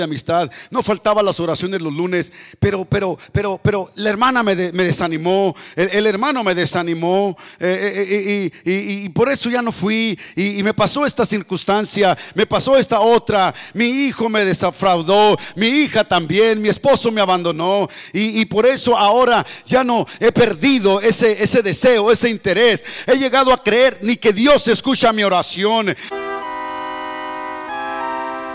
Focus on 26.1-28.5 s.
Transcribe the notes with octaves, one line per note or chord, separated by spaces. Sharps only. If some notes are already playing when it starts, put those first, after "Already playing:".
Already playing: B3 E4 G4
C4 D#4 F#4 B5
C4 E4 G4 G#5
A#5